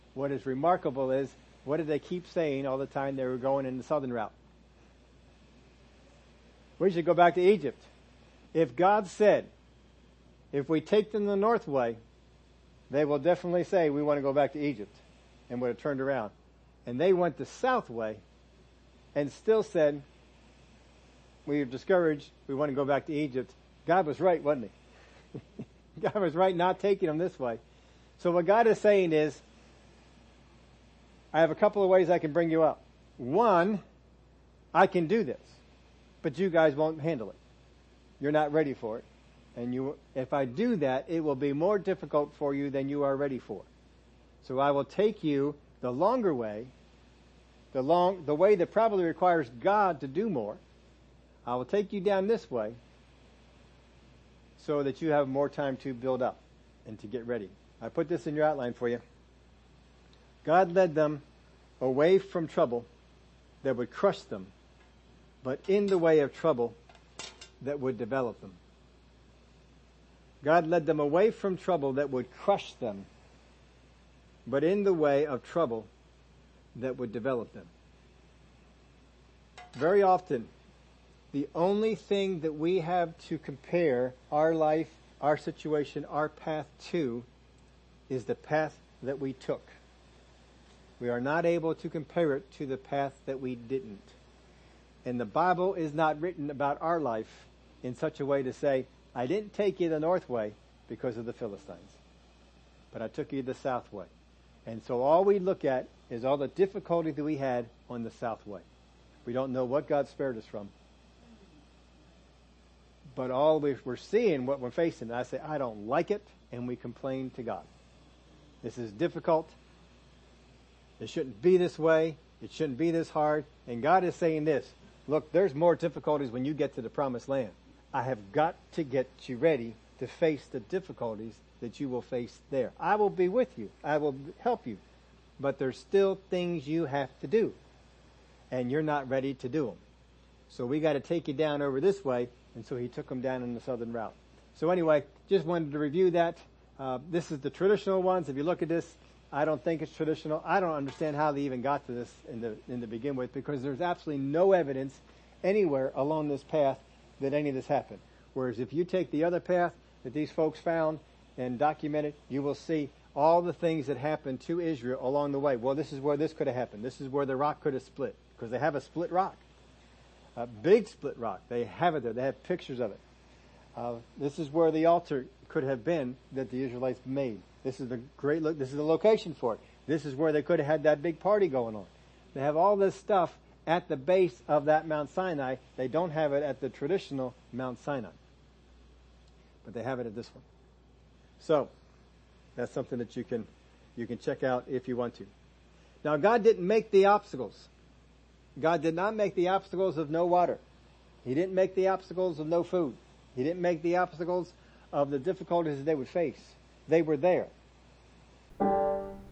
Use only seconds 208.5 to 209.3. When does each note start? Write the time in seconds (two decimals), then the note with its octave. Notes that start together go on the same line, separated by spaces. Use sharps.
208.60 D3 G3 D4 G4